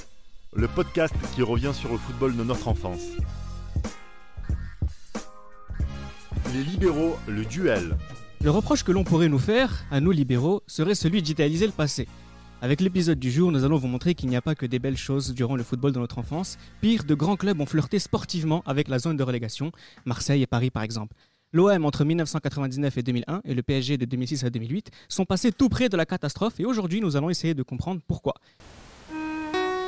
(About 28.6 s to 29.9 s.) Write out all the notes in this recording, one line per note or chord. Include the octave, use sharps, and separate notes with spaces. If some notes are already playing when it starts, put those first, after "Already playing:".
D#4
F#4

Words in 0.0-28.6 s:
Le podcast qui revient sur le football de notre enfance. Les libéraux, le duel. Le reproche que l'on pourrait nous faire, à nous libéraux, serait celui d'idéaliser le passé. Avec l'épisode du jour, nous allons vous montrer qu'il n'y a pas que des belles choses durant le football de notre enfance. Pire, de grands clubs ont flirté sportivement avec la zone de relégation, Marseille et Paris par exemple. L'OM entre 1999 et 2001 et le PSG de 2006 à 2008 sont passés tout près de la catastrophe et aujourd'hui nous allons essayer de comprendre pourquoi.